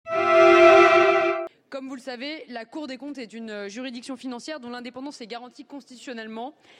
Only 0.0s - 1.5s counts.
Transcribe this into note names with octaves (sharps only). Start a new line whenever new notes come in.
F4 G4 E5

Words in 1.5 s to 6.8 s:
Comme vous le savez, la Cour des comptes est une euh, juridiction financière dont l'indépendance est garantie constitutionnellement